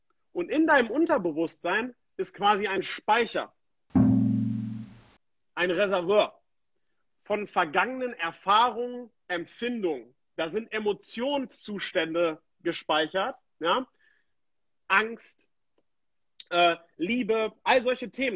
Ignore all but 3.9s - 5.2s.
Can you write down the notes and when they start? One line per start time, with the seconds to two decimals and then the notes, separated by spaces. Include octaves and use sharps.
3.95 A#2 G3 A3 C4